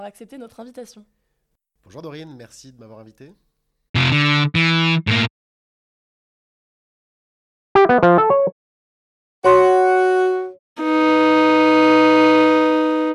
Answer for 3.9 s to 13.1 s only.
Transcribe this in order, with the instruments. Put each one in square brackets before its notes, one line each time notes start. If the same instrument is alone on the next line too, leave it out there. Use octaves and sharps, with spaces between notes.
[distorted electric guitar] C3 F4
D3
E3
A2 A#3
[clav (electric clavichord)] G4
B3
F3
A4
C#5
[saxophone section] F#4 [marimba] C#5 C6
[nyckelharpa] D#4 B4